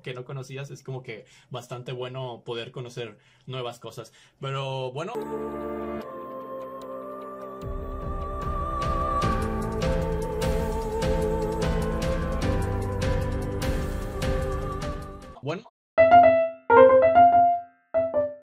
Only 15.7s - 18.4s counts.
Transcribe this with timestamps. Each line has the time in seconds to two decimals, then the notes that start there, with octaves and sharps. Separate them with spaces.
15.98 E5
16.11 F5
16.23 E5
16.70 A#4
16.77 C5
16.89 C5
17.02 E5
17.15 F5
17.32 F5
17.94 E5
18.14 D5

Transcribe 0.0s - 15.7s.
que no conocías. Es como que bastante bueno poder conocer nuevas cosas. Pero bueno. Bueno,